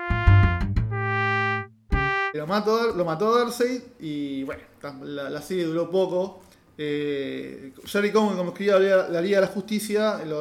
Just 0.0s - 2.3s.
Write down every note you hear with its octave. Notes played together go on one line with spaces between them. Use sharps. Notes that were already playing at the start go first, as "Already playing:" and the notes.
Already playing: F4
A2
G2
F2
G2
A2
G4
C#3 G4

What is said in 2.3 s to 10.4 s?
lo, mató, lo mató Darcy y bueno, la, serie duró poco. Eh, Jerry Conway, como escribía la, Liga de la Justicia, lo